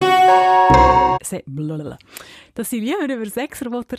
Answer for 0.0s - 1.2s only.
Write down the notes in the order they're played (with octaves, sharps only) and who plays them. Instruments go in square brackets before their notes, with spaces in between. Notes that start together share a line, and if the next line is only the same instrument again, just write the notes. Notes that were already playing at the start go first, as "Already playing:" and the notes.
[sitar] F#4
[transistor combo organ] C#5 [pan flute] A#5
[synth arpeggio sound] C2 C5